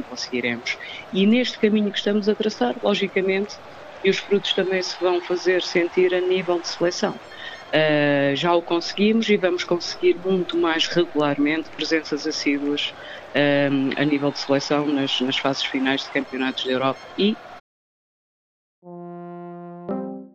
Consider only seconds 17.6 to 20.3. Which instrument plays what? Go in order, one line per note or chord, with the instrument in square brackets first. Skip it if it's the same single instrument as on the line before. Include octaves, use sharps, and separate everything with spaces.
[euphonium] F3
[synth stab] G3 C4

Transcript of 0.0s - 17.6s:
conseguiremos. E neste caminho que estamos a traçar, logicamente, e os frutos também se vão fazer sentir a nível de seleção. Uh, já o conseguimos e vamos conseguir muito mais regularmente presenças assíduas uh, a nível de seleção nas, nas fases finais de campeonatos da Europa e